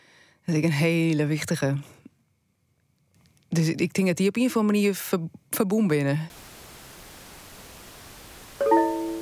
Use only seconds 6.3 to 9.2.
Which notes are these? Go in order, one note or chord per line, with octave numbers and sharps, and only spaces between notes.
C#5
A4
E4
D#5